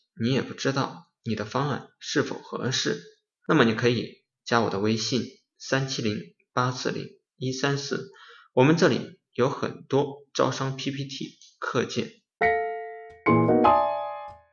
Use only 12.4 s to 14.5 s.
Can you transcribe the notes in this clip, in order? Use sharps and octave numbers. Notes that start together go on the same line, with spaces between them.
A4 F5 A#6 B6 C#7
A#2 E3 G#4 C6 C#7
A#3 B3 D#4 F#4
D5 E5 G#5 A5 C6 D#6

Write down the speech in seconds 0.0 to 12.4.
你也不知道你的方案是否合适，那么你可以加我的微信三七零八四零一三四，我们这里有很多招商 PPT 课件